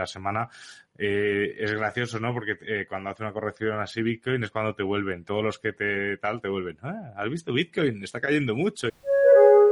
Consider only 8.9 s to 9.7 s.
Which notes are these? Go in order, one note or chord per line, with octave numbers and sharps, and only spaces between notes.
C#5
B4
G#4